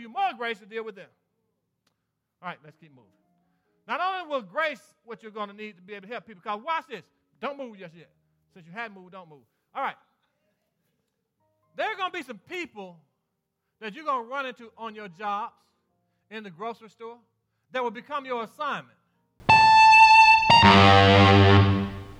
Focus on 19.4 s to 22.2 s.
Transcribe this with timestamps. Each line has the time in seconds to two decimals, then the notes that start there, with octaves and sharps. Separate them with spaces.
19.50 A5
20.51 A#5
20.63 G2